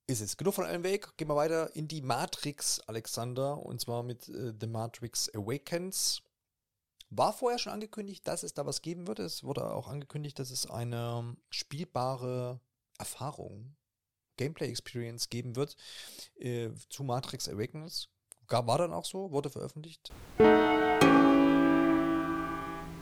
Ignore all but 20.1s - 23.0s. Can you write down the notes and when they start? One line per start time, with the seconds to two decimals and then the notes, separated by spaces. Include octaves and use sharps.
20.40 A3 D#4 A4 F#5
21.01 E3 C#4 E4 G4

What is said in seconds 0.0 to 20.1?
ist es. Genug von einem Weg. Gehen wir weiter in die Matrix, Alexander. Und zwar mit äh, The Matrix Awakens. War vorher schon angekündigt, dass es da was geben wird. Es wurde auch angekündigt, dass es eine spielbare Erfahrung, Gameplay Experience geben wird äh, zu Matrix Awakens. Gab, war dann auch so, wurde veröffentlicht.